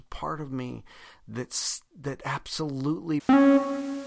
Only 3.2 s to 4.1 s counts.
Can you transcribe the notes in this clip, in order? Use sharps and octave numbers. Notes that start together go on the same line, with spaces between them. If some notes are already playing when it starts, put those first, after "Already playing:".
C4
C#4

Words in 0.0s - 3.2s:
a part of me that's that absolutely